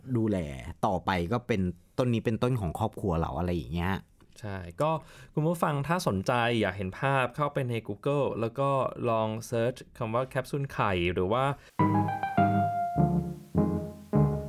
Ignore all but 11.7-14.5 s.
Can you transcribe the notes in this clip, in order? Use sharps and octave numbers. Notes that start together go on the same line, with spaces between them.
G#2 D#3 G3 B5
G#5
G5
G5
G#2 D#3 G3 F5
D2 D3 F3 G#3
F2 D#3 G#3
D2 D3 G#3